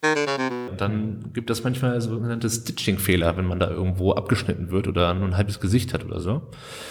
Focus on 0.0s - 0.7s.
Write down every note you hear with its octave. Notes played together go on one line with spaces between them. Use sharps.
D#3
D3
C#3
C3
B2